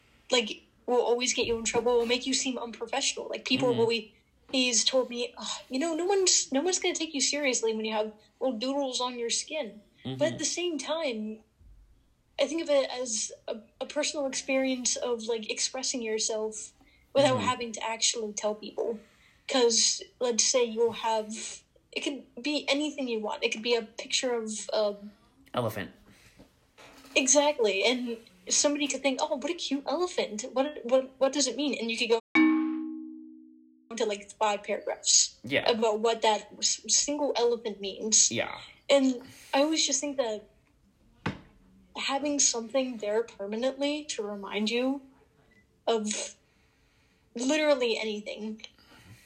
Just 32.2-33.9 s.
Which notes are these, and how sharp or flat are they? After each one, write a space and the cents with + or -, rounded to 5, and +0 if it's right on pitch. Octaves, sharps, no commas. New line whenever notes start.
B3 +35 D#4 +20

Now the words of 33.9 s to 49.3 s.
into like five paragraphs Yeah. about what that single elephant means. Yeah. And I always just think that having something there permanently to remind you of literally anything